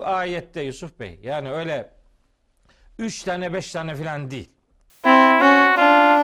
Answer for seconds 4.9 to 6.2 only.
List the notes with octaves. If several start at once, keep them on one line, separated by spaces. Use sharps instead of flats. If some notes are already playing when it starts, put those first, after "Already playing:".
C4 E4
C#4 F#4
D4 F4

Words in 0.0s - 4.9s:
ayette Yusuf Bey yani öyle üç tane beş tane filan değil.